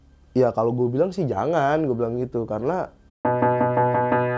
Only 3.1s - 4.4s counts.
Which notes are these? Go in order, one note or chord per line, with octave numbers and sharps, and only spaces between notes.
B2
B2
B2
B2
B2
B2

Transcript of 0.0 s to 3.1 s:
ya kalau gue bilang sih jangan gue bilang gitu. Karena